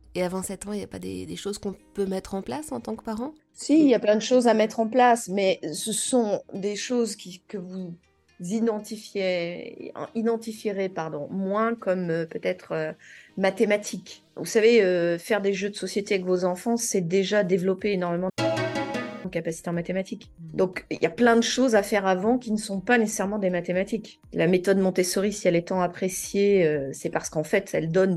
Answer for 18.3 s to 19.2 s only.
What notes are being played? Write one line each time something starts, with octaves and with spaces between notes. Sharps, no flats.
C#4 E4
D#4 F#4
C#4 E4
B3 D#4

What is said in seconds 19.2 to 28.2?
de capacités en mathématiques. Mmh. Donc, il y a plein de choses à faire avant qui ne sont pas nécessairement des mathématiques. La méthode Montessori, si elle est tant appréciée, euh, c'est parce qu'en fait, elle donne